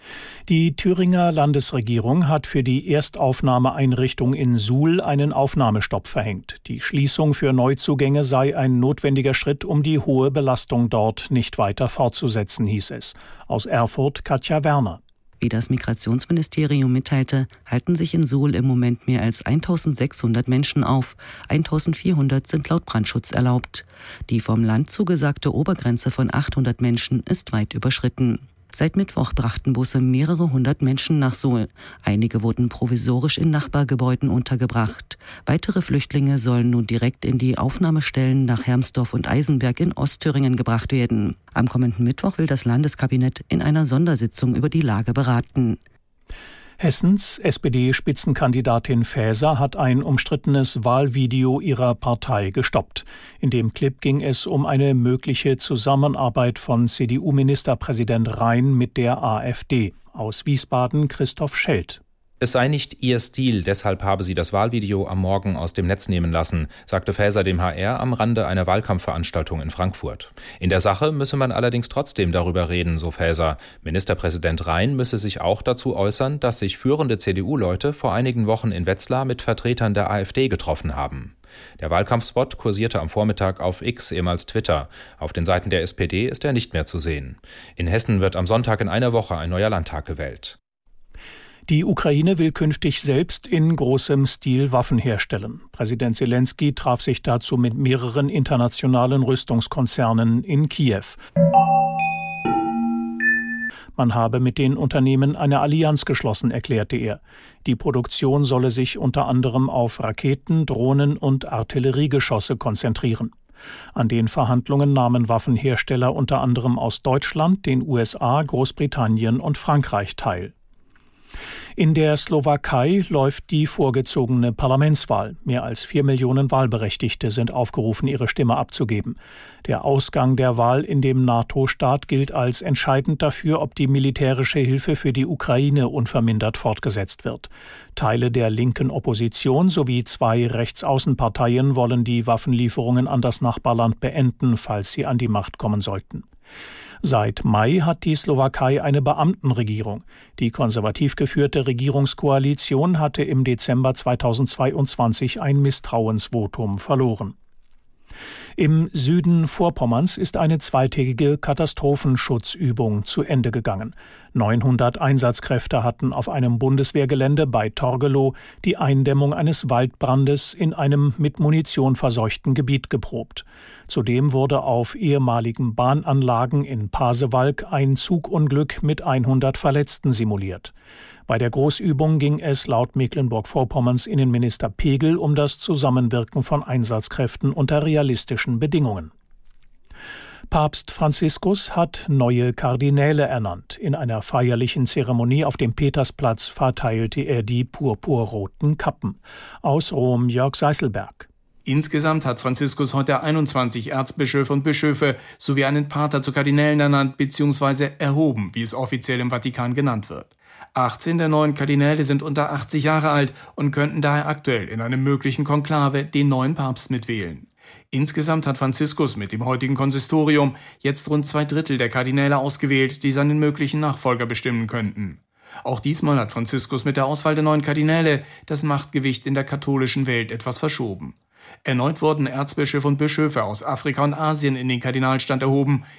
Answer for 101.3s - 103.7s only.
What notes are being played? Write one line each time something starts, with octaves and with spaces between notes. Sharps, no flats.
E3
G5
D#7
A#3
A6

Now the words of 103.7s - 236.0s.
Man habe mit den Unternehmen eine Allianz geschlossen, erklärte er. Die Produktion solle sich unter anderem auf Raketen, Drohnen und Artilleriegeschosse konzentrieren. An den Verhandlungen nahmen Waffenhersteller unter anderem aus Deutschland, den USA, Großbritannien und Frankreich teil. In der Slowakei läuft die vorgezogene Parlamentswahl. Mehr als vier Millionen Wahlberechtigte sind aufgerufen, ihre Stimme abzugeben. Der Ausgang der Wahl in dem NATO-Staat gilt als entscheidend dafür, ob die militärische Hilfe für die Ukraine unvermindert fortgesetzt wird. Teile der linken Opposition sowie zwei Rechtsaußenparteien wollen die Waffenlieferungen an das Nachbarland beenden, falls sie an die Macht kommen sollten. Seit Mai hat die Slowakei eine Beamtenregierung. Die konservativ geführte Regierungskoalition hatte im Dezember 2022 ein Misstrauensvotum verloren. Im Süden Vorpommerns ist eine zweitägige Katastrophenschutzübung zu Ende gegangen. 900 Einsatzkräfte hatten auf einem Bundeswehrgelände bei Torgelow die Eindämmung eines Waldbrandes in einem mit Munition verseuchten Gebiet geprobt. Zudem wurde auf ehemaligen Bahnanlagen in Pasewalk ein Zugunglück mit 100 Verletzten simuliert. Bei der Großübung ging es laut Mecklenburg-Vorpommerns Innenminister Pegel um das Zusammenwirken von Einsatzkräften unter realistischen Bedingungen. Papst Franziskus hat neue Kardinäle ernannt. In einer feierlichen Zeremonie auf dem Petersplatz verteilte er die purpurroten Kappen. Aus Rom Jörg Seißelberg. Insgesamt hat Franziskus heute 21 Erzbischöfe und Bischöfe sowie einen Pater zu Kardinälen ernannt bzw. erhoben, wie es offiziell im Vatikan genannt wird. 18 der neuen Kardinäle sind unter 80 Jahre alt und könnten daher aktuell in einem möglichen Konklave den neuen Papst mitwählen. Insgesamt hat Franziskus mit dem heutigen Konsistorium jetzt rund zwei Drittel der Kardinäle ausgewählt, die seinen möglichen Nachfolger bestimmen könnten. Auch diesmal hat Franziskus mit der Auswahl der neuen Kardinäle das Machtgewicht in der katholischen Welt etwas verschoben. Erneut wurden Erzbischöfe und Bischöfe aus Afrika und Asien in den Kardinalstand erhoben,